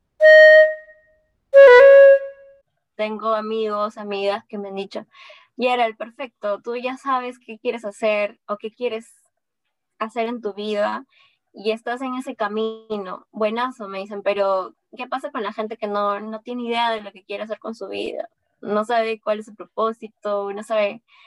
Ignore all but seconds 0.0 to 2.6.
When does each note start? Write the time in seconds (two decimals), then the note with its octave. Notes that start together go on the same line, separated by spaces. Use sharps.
0.21 D#5
1.54 C#5
1.67 B4
1.80 C#5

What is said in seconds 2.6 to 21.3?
tengo amigos, amigas que me han dicho, ya era el perfecto, tú ya sabes qué quieres hacer o qué quieres hacer en tu vida y estás en ese camino, buenazo, me dicen, pero ¿qué pasa con la gente que no, no tiene idea de lo que quiere hacer con su vida? No sabe cuál es su propósito, no sabe